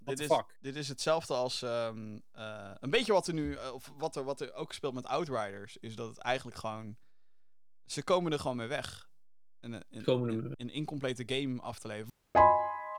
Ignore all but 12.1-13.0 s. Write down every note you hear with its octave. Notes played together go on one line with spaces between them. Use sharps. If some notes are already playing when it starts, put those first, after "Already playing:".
D#5 G#5 B5 C6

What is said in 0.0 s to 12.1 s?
What Dit the is, fuck? dit is hetzelfde als ehm, eh, een beetje wat er nu, of wat er, wat er ook speelt met Outriders, is dat het eigenlijk gewoon, ze komen er gewoon mee weg. Een, een, een, incomplete game af te leveren.